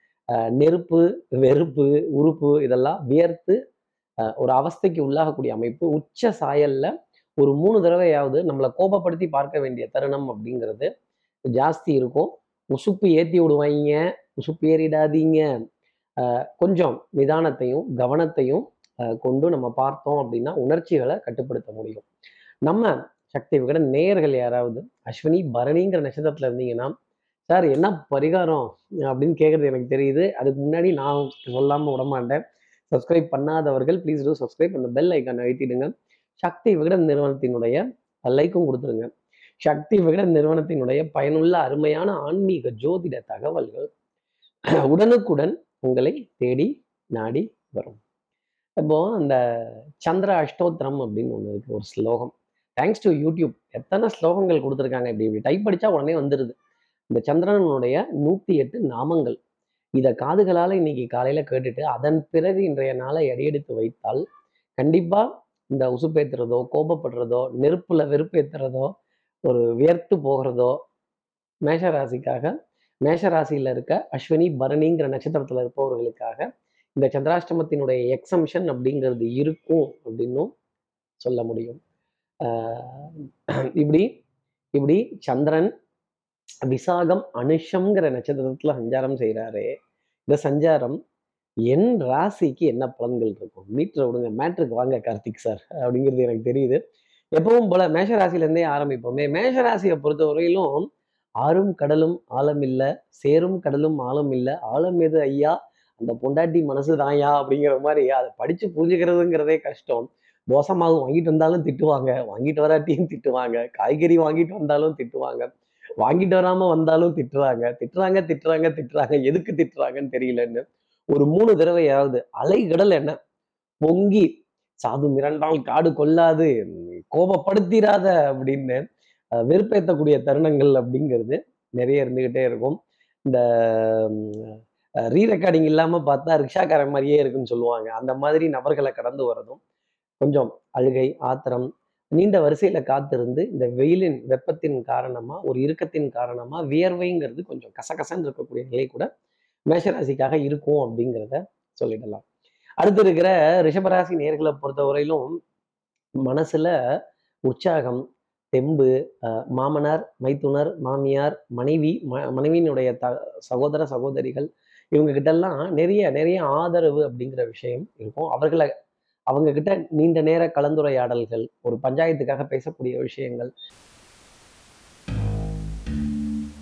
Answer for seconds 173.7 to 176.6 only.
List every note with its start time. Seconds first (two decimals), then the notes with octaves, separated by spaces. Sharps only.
175.08 G#1
175.86 D2